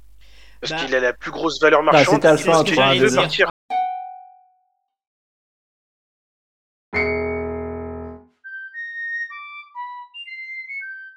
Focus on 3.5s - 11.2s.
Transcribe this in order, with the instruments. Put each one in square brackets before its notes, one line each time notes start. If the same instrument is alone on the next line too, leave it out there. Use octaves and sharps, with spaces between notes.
[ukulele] F#5 G5
[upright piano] E1 C7 C#7
[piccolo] G6
A#6
D6
B5
F7
C7
C#7
G6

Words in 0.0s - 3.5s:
Parce Bah, qu'il a la plus grosse valeur Bah, marchande. choix dire.